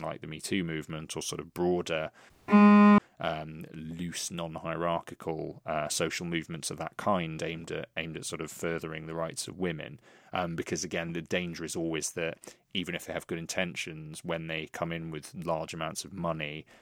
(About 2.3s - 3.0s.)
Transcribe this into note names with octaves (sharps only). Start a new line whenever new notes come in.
G#3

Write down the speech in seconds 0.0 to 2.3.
like the Me Too movement or sort of broader